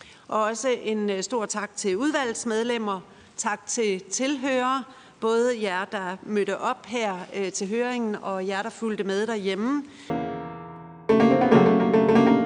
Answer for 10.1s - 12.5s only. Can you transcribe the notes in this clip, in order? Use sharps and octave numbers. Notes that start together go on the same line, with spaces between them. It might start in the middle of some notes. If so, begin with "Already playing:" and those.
Already playing: E2 C#3 E3 A#3
A3
A#3
C4
B3
F#2 C#3 F#3 A3 A#3
A3
A#3
A3
A3
A#3
A#3